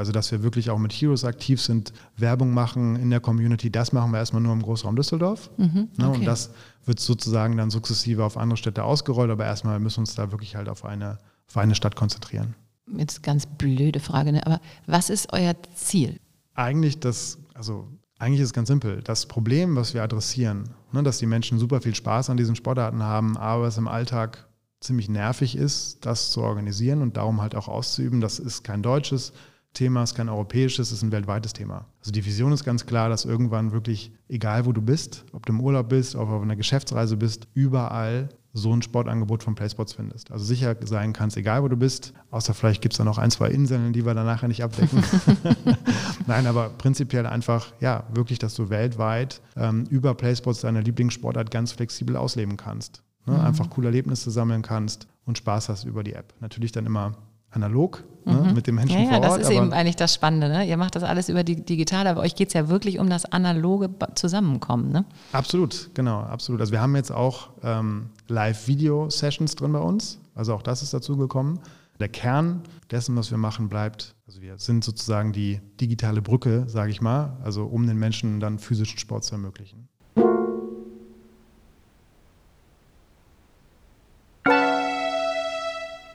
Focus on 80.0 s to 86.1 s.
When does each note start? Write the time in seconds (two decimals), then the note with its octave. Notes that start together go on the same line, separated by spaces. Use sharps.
80.17 A3 A#3 F4 F#4
84.46 C#4 B4 E5 F#5 A5 F6